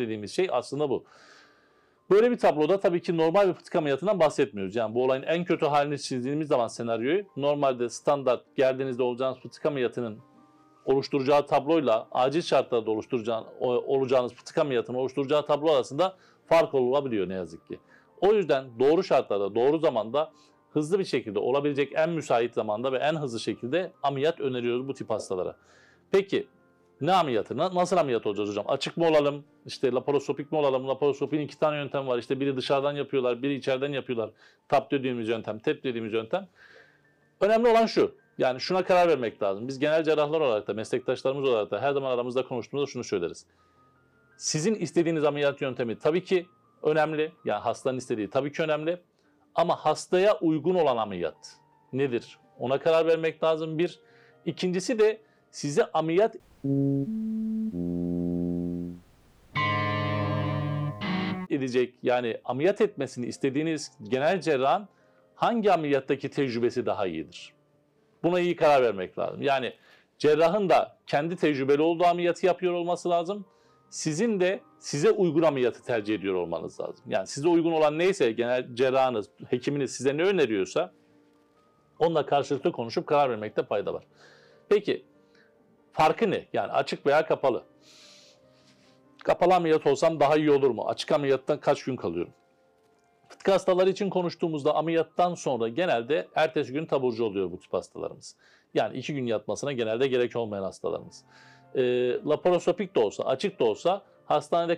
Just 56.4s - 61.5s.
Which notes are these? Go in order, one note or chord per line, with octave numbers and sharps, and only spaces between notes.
C#3
A3
F2
G#2 D3 C6 B6 C#7
G#2 D#3 F#3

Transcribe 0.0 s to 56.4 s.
dediğimiz şey aslında bu. Böyle bir tabloda tabii ki normal bir fıtık ameliyatından bahsetmiyoruz. Yani bu olayın en kötü halini çizdiğimiz zaman senaryoyu normalde standart geldiğinizde olacağınız fıtık ameliyatının oluşturacağı tabloyla acil şartlarda oluşturacağın, olacağınız fıtık ameliyatının oluşturacağı tablo arasında fark olabiliyor ne yazık ki. O yüzden doğru şartlarda, doğru zamanda hızlı bir şekilde olabilecek en müsait zamanda ve en hızlı şekilde ameliyat öneriyoruz bu tip hastalara. Peki ne ameliyatı? Na- Nasıl ameliyat olacağız hocam? Açık mı olalım? İşte laparoskopik mi olalım? Laparoskopinin iki tane yöntem var. İşte biri dışarıdan yapıyorlar, biri içeriden yapıyorlar. TAP dediğimiz yöntem, TEP dediğimiz yöntem. Önemli olan şu. Yani şuna karar vermek lazım. Biz genel cerrahlar olarak da, meslektaşlarımız olarak da her zaman aramızda konuştuğumuzda şunu söyleriz. Sizin istediğiniz ameliyat yöntemi tabii ki önemli. Yani hastanın istediği tabii ki önemli. Ama hastaya uygun olan ameliyat nedir? Ona karar vermek lazım bir. İkincisi de size ameliyat